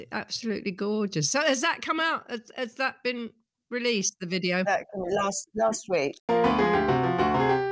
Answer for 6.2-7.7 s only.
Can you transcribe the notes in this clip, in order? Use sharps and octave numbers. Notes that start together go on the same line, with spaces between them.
F3 A#3 A#4
D2 B3 B4
F3 G#3 G#4
D2 G4
C3 F#4
F3
D2 F#4
C3
G#4
G4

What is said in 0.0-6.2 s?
uh, absolutely gorgeous. So has that come out? Has, has that been released? The video. Last last week.